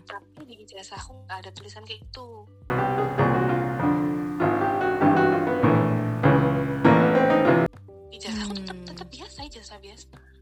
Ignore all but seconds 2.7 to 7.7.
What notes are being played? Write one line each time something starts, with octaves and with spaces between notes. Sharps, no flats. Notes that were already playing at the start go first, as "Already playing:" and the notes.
Already playing: C2 B2 F#4
G4
G#4
C2 A#2 G#4
F#4
F4
F2 D3
G#1 G#2 D#3 F4
G4
F#4
G#1 G2 E3 G4
F#4
F4
B3
A#1 A2 E3
C#2 C#3 E3
A1 A2 E3 A#3
B3
C4
D#4
C3 E3 F4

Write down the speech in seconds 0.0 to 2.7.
tapi di ijazahku nggak ada tulisan kayak itu